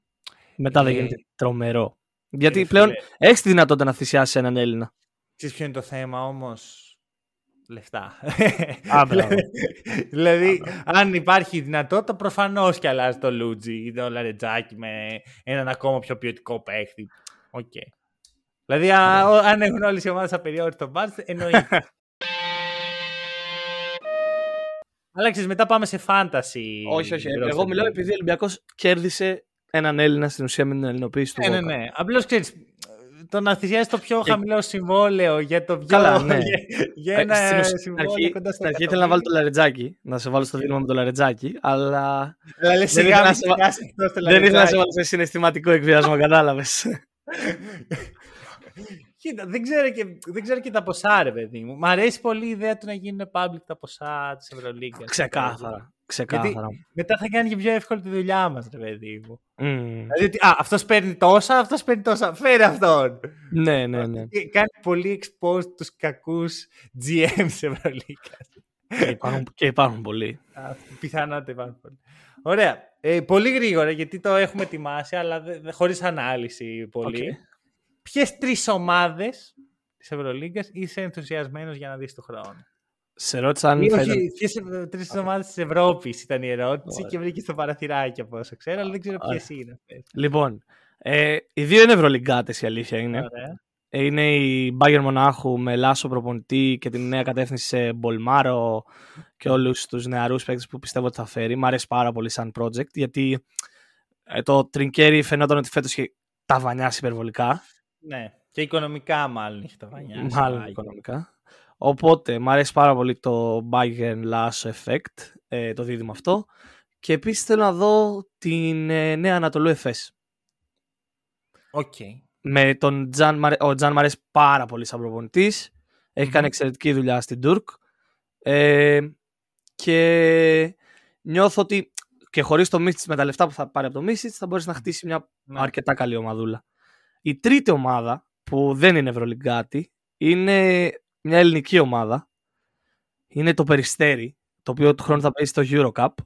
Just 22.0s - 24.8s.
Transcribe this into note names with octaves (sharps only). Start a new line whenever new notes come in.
C5 A5
D#5